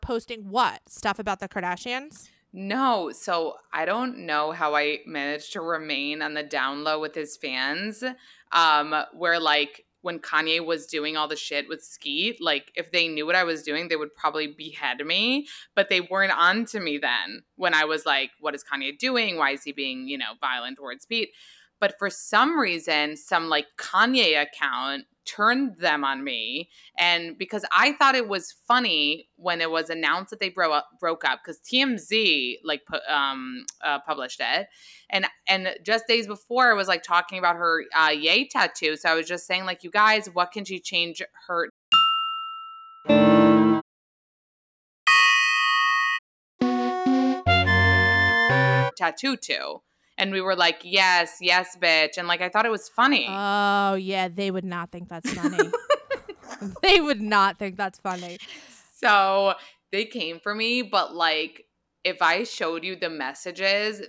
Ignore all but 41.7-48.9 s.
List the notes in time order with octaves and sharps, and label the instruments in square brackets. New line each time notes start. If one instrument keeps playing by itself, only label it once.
[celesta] E6 F7
[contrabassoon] A2 [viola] D#3 E4 [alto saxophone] D4
[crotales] C#6 D#6 A#6 B6 D#7 G7
[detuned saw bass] B3 [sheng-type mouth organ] F#4
[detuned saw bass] C4
[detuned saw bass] F#2 [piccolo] F5
[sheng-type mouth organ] A#3 C6 [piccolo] A6
[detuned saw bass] C3 [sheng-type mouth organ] B4 C#5 G5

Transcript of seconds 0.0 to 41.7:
posting what? Stuff about the Kardashians? No, so I don't know how I managed to remain on the down low with his fans. Um, where like when Kanye was doing all the shit with Skete, like if they knew what I was doing, they would probably behead me. But they weren't on to me then when I was like, what is Kanye doing? Why is he being, you know, violent towards Pete? But for some reason, some like Kanye account turned them on me and because i thought it was funny when it was announced that they broke up broke up because tmz like um uh, published it and and just days before i was like talking about her uh yay tattoo so i was just saying like you guys what can she change her